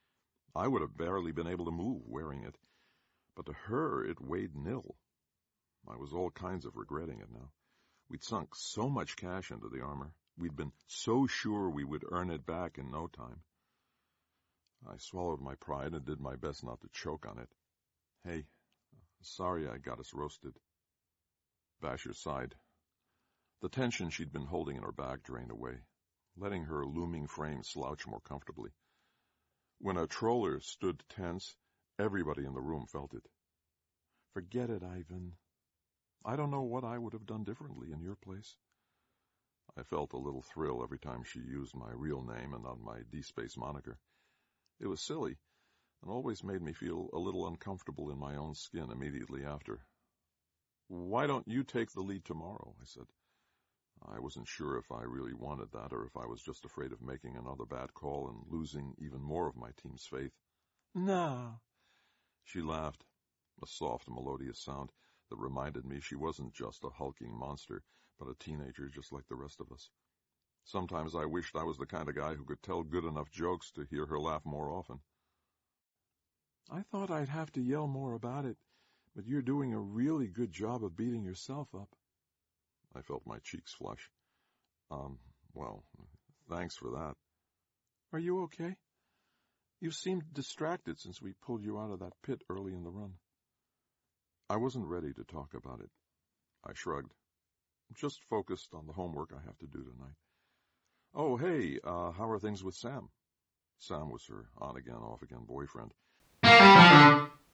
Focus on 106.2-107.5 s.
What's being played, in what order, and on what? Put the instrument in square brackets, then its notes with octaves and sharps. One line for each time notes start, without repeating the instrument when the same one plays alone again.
[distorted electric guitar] A#3
G3
F3
D3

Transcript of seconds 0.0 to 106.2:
I would have barely been able to move wearing it, but to her it weighed nil. I was all kinds of regretting it now. We'd sunk so much cash into the armor. We'd been so sure we would earn it back in no time. I swallowed my pride and did my best not to choke on it. Hey, sorry I got us roasted. Basher sighed. The tension she'd been holding in her back drained away, letting her looming frame slouch more comfortably. When a troller stood tense, everybody in the room felt it. Forget it, Ivan. I don't know what I would have done differently in your place. I felt a little thrill every time she used my real name and not my D-Space moniker. It was silly, and always made me feel a little uncomfortable in my own skin immediately after. Why don't you take the lead tomorrow? I said. I wasn't sure if I really wanted that or if I was just afraid of making another bad call and losing even more of my team's faith. No. She laughed, a soft, melodious sound that reminded me she wasn't just a hulking monster, but a teenager just like the rest of us. Sometimes I wished I was the kind of guy who could tell good enough jokes to hear her laugh more often. I thought I'd have to yell more about it, but you're doing a really good job of beating yourself up. I felt my cheeks flush. Um, well, thanks for that. Are you okay? You seemed distracted since we pulled you out of that pit early in the run. I wasn't ready to talk about it. I shrugged. Just focused on the homework I have to do tonight. Oh, hey, uh, how are things with Sam? Sam was her on-again, off-again boyfriend,